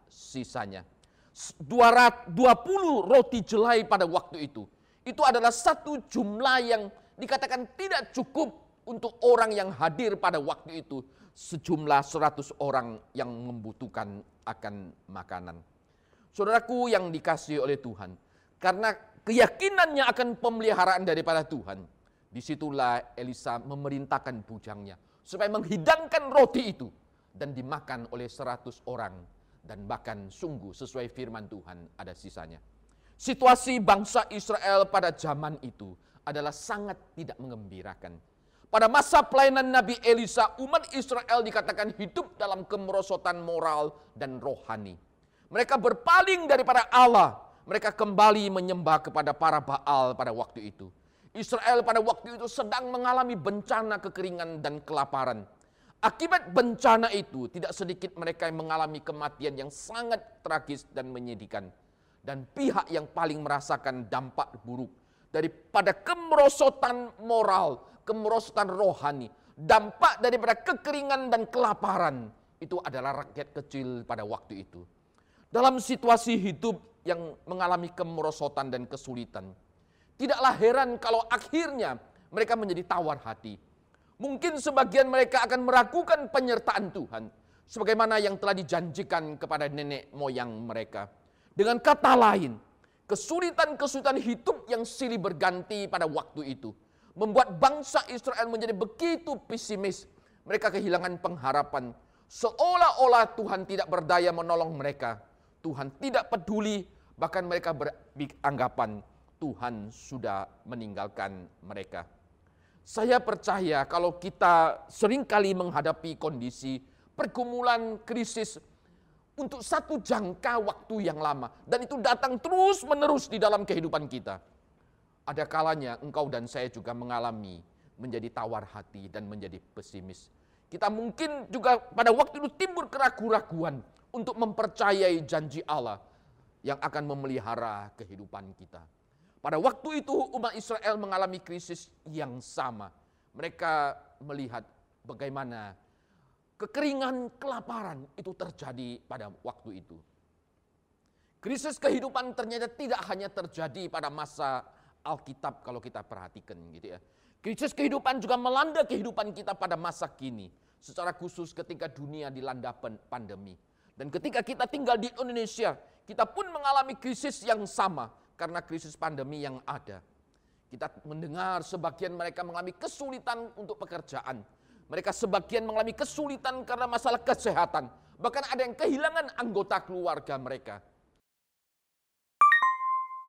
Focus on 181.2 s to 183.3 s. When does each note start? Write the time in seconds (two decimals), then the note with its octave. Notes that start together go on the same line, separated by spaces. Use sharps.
182.41 D6
182.52 A#6
182.62 C6